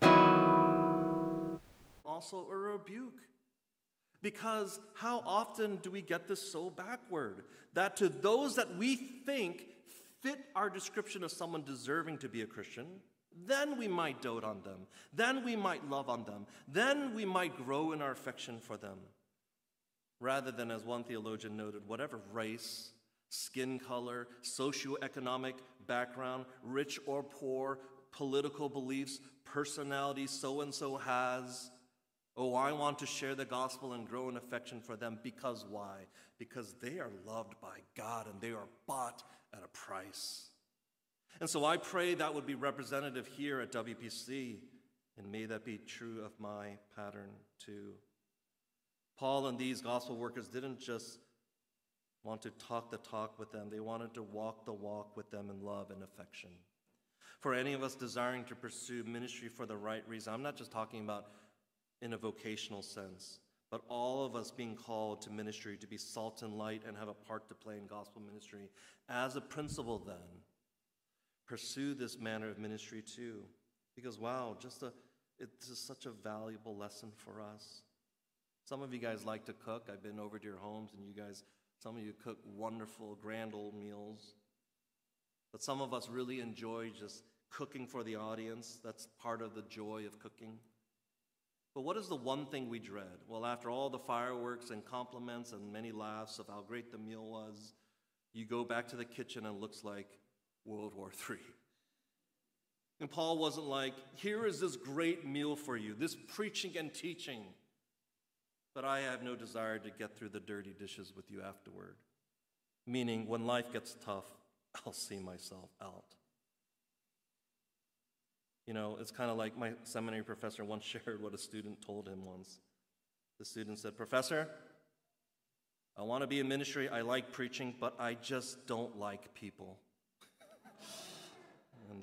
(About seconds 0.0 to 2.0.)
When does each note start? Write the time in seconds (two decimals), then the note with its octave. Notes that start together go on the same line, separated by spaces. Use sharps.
0.02 D#3 E3 F#3 B3 E4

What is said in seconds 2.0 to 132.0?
also a rebuke. Because how often do we get this so backward? That to those that we think fit our description of someone deserving to be a Christian, then we might dote on them. Then we might love on them. Then we might grow in our affection for them. Rather than, as one theologian noted, whatever race, skin color, socioeconomic background, rich or poor, political beliefs, personality so and so has. Oh, I want to share the gospel and grow in affection for them because why? Because they are loved by God and they are bought at a price. And so I pray that would be representative here at WPC, and may that be true of my pattern too. Paul and these gospel workers didn't just want to talk the talk with them. They wanted to walk the walk with them in love and affection. For any of us desiring to pursue ministry for the right reason, I'm not just talking about in a vocational sense, but all of us being called to ministry to be salt and light and have a part to play in gospel ministry. As a principle, then, pursue this manner of ministry too. Because, wow, just a, it's just such a valuable lesson for us. Some of you guys like to cook. I've been over to your homes, and you guys, some of you cook wonderful, grand old meals. But some of us really enjoy just cooking for the audience. That's part of the joy of cooking. But what is the one thing we dread? Well, after all the fireworks and compliments and many laughs of how great the meal was, you go back to the kitchen and it looks like World War III. And Paul wasn't like, here is this great meal for you, this preaching and teaching, but I have no desire to get through the dirty dishes with you afterward. Meaning, when life gets tough, I'll see myself out. You know, it's kind of like my seminary professor once shared what a student told him once. The student said, Professor, I want to be in ministry. I like preaching, but I just don't like people. and